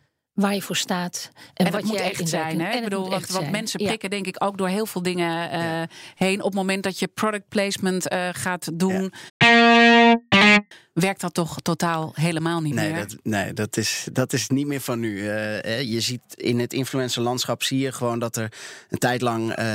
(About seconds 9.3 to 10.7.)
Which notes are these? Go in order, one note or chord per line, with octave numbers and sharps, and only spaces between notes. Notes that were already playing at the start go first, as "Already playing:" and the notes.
A#3
G3
G#3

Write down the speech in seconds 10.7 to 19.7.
werkt dat toch totaal helemaal niet nee, meer. Dat, nee, dat is, dat is niet meer van nu. Uh, je ziet in het influencerlandschap zie je gewoon dat er een tijd lang